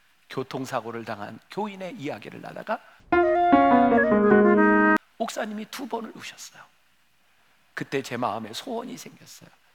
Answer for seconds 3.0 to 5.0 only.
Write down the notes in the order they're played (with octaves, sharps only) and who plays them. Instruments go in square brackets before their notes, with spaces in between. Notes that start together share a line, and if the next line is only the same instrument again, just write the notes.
[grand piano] F4 [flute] F5
[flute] D#5
F5
[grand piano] C#4
B3
[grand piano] A#3 [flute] F5
[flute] C#5
D#5
[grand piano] G#3
[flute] G#4
[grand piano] G#3 [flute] F#4
[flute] F4
D#4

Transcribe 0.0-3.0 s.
교통사고를 당한 교인의 이야기를 하다가